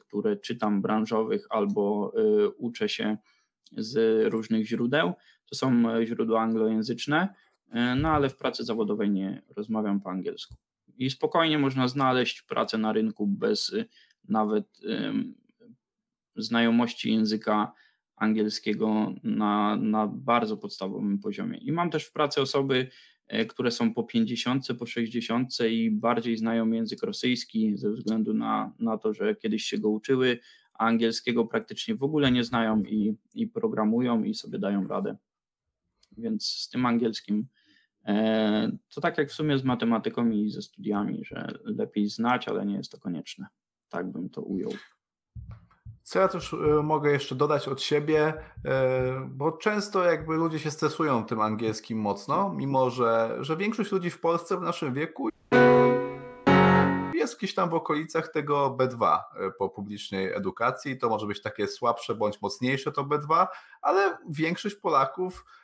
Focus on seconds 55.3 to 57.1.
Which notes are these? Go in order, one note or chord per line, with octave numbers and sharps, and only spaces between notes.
C#3 B3 F#4 B4
F#1 F#2 C#3 F#3 C#4